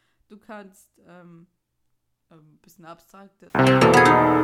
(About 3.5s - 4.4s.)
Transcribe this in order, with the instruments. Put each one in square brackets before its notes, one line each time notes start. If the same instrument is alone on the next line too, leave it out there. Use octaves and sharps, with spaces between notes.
[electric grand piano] C2 C3
[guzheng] C4
[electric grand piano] E2 B2 A4 [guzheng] A#3
[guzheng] B3 G#4
D#4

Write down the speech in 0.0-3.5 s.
Du kannst ähm, ein ähm, bisschen abstrakter.